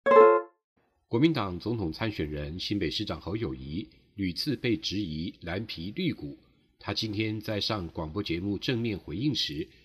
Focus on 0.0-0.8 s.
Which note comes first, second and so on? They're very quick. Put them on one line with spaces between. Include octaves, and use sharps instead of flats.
C#5 C5 A4 F4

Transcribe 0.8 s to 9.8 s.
国民党总统参选人新北市长侯友宜屡次被质疑蓝皮绿骨，他今天在上广播节目正面回应时